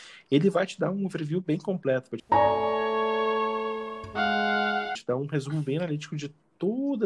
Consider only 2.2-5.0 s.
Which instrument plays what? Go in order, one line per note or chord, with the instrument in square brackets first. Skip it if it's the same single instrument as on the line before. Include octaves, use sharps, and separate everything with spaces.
[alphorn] A3 [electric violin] C#5 [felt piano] D5 G#5 A#5
[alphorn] G#3 [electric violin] F5 F#5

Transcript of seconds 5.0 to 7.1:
te dar um resumo bem analítico de toda